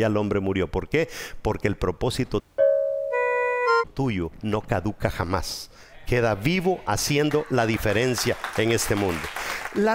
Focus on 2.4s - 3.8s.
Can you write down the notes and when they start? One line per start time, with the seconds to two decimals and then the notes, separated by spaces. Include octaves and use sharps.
2.58 C#5 D#5
3.12 B4
3.66 A#4 C6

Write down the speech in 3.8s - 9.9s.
tuyo no caduca jamás. Queda vivo haciendo la diferencia en este mundo. La